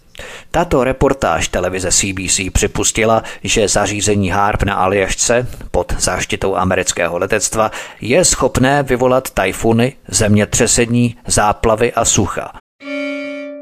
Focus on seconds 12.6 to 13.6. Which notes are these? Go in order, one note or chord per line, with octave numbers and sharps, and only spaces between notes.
C#4 D5